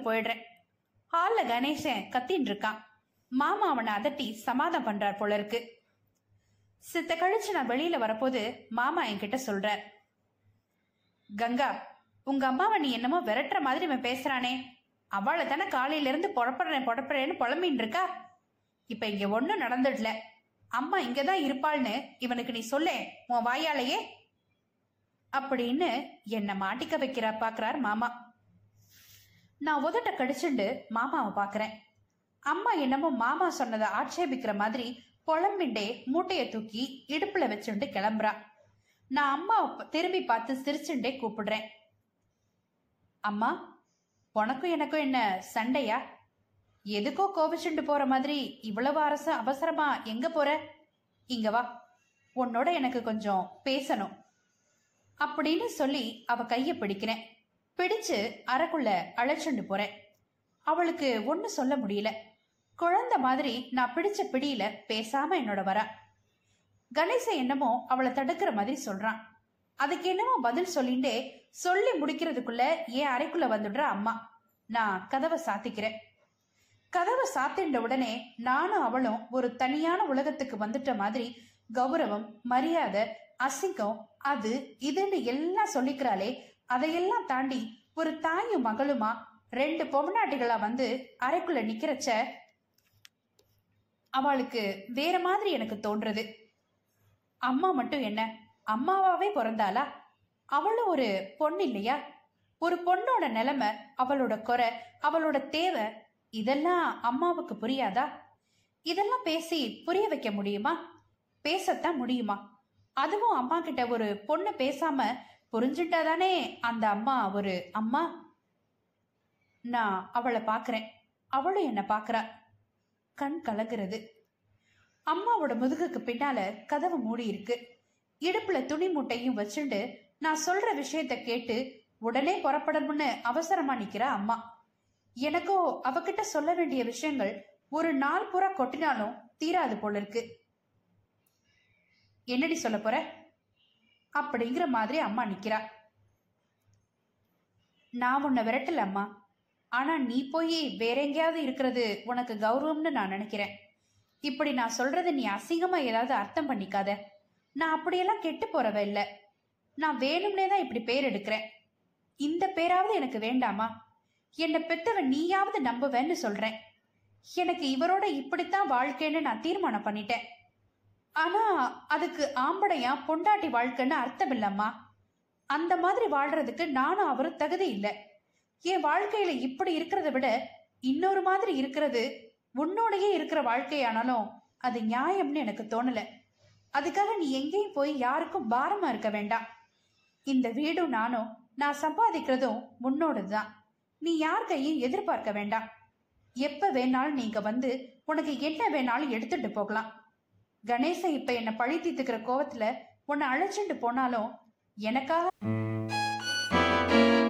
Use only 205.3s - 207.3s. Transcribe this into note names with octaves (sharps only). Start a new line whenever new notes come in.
A2
G#5
F#6
F2 B3 E4 G4 D5
A#3 C#4 E4 A#4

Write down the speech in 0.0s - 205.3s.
போயிடுறேன். ஹால்ல கணேசன் கத்தின்னு இருக்கான். மாமா அவனை அதட்டி சமாதம் பண்றார் போல இருக்கு. சித்த கழிச்சு நான் வெளியில வரப்போது மாமா என்கிட்ட சொல்றார். கங்கா உங்க அம்மாவை நீ என்னமோ விரட்டுற மாதிரி இவன் பேசுறானே. அவளை தானே காலையில இருந்து புறப்படுறேன் புறப்படுறேன்னு புலம்பின்னு இருக்கா? இப்ப இங்க ஒண்ணும் நடந்துடல. அம்மா இங்கதான் இருப்பாள்னு இவனுக்கு நீ சொல்ல உன் வாயாலேயே? அப்படின்னு என்ன மாட்டிக்க வைக்கிறா பாக்குறார் மாமா. நான் உதட்ட கடிச்சுண்டு மாமாவை பாக்குறேன் அம்மா என்னமோ மாமா சொன்னதை ஆட்சேபிக்கிற மாதிரி புலம்பிண்டே மூட்டைய தூக்கி இடுப்புல வச்சுண்டு கிளம்புறா. நான் அம்மா திரும்பி பார்த்து சிரிச்சுண்டே கூப்பிடுறேன். அம்மா உனக்கும் எனக்கும் என்ன சண்டையா? எதுக்கோ கோபிச்சுண்டு போற மாதிரி இவ்வளவு அரச அவசரமா எங்க போற? இங்க வா. உன்னோட எனக்கு கொஞ்சம் பேசணும். அப்படின்னு சொல்லி அவ கைய பிடிக்கிறேன் பிடிச்சு அறக்குள்ள அழைச்சுண்டு போறேன் அவளுக்கு ஒன்னு சொல்ல முடியல. குழந்தை மாதிரி நான் பிடிச்ச பிடியில பேசாம என்னோட வரா. கணேச என்னமோ அவளை தடுக்கிற மாதிரி சொல்றான். அதுக்கு என்னமோ பதில் சொல்லிண்டே சொல்லி முடிக்கிறதுக்குள்ள என் அறைக்குள்ள வந்துடுற அம்மா? நான் கதவை சாத்திக்கிறேன். கதவை சாத்திண்ட உடனே நானும் அவளும் ஒரு தனியான உலகத்துக்கு வந்துட்ட மாதிரி கௌரவம் மரியாதை அசிங்கம் அது இதுன்னு எல்லாம் சொல்லிக்கிறாளே. அதையெல்லாம் தாண்டி ஒரு தாயும் மகளுமா ரெண்டு பொம்னாட்டிகளா வந்து அறைக்குள்ள நிக்கிறச்ச அவளுக்கு வேற மாதிரி எனக்கு தோன்றது. அம்மா மட்டும் என்ன? அம்மாவாவே பிறந்தாளா? அவளும் ஒரு பொண்ணு இல்லையா? ஒரு பொண்ணோட நிலைமை அவளோட குறை அவளோட தேவை இதெல்லாம் அம்மாவுக்கு புரியாதா? இதெல்லாம் பேசி புரிய வைக்க முடியுமா? பேசத்தான் முடியுமா? அதுவும் அம்மா கிட்ட ஒரு பொண்ணு பேசாம புரிஞ்சுட்டாதானே அந்த அம்மா ஒரு அம்மா? நான் அவளை பாக்குறேன். அவளும் என்ன பாக்குறா. கண் கலங்குறது. அம்மாவோட முதுகுக்கு பின்னால கதவு மூடி இருக்கு. இடுப்புல துணி மூட்டையும் வச்சுண்டு நான் சொல்ற விஷயத்த கேட்டு உடனே புறப்படணும்னு அவசரமா நிக்கிறா அம்மா. எனக்கோ அவகிட்ட சொல்ல வேண்டிய விஷயங்கள் ஒரு நாள் பூரா கொட்டினாலும் தீராது போல இருக்கு. என்னடி சொல்ல போற? அப்படிங்கிற மாதிரி அம்மா நிக்கிறா. நான் உன்னை விரட்டல அம்மா. ஆனா நீ போய் வேற எங்கேயாவது இருக்கிறது உனக்கு கௌரவம்னு நான் நினைக்கிறேன். இப்படி நான் சொல்றது நீ அசிங்கமா ஏதாவது அர்த்தம் பண்ணிக்காத. நான் அப்படியெல்லாம் கெட்டு போறவ இல்ல. நான் வேணும்னே தான் இப்படி பேர் எடுக்கிறேன். இந்த பேராவது எனக்கு வேண்டாமா? என்னை பெத்தவன் நீயாவது நம்புவேன்னு சொல்றேன். எனக்கு இவரோட இப்படித்தான் வாழ்க்கைன்னு நான் தீர்மானம் பண்ணிட்டேன். ஆனா அதுக்கு ஆம்படையா பொண்டாட்டி வாழ்க்கைன்னு அர்த்தம் இல்லம்மா அந்த மாதிரி வாழ்றதுக்கு நானும் அவரும் தகுதி இல்லை. என் வாழ்க்கையில இப்படி இருக்கிறத விட இன்னொரு மாதிரி இருக்கிறது உன்னோடையே இருக்கிற வாழ்க்கையானாலும் அது நியாயம்னு எனக்கு தோணல. அதுக்காக நீ எங்கேயும் போய் யாருக்கும் பாரமா இருக்க வேண்டாம். இந்த வீடும் நானும் நான் சம்பாதிக்கிறதும் உன்னோடதுதான். நீ யார் கையும் எதிர்பார்க்க வேண்டாம். எப்ப வேணாலும் நீங்க வந்து உனக்கு என்ன வேணாலும் எடுத்துட்டு போகலாம். கணேச இப்ப என்ன பழி தீர்த்துக்கிற கோவத்துல உன்னை அழைச்சிட்டு போனாலும் எனக்காக